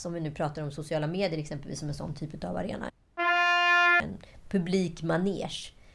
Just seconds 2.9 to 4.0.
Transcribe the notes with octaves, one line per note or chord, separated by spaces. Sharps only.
F4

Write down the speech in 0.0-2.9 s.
Om vi nu pratar om sociala medier exempelvis som en sån typ av arena.